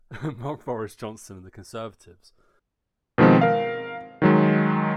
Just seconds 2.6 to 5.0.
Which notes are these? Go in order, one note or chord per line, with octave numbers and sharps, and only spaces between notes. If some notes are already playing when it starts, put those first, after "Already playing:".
B2 D#3 F3 G#3 C4
A#4 F5
D#3 F#3 G#3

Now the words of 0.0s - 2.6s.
Mark Boris Johnson and the Conservatives.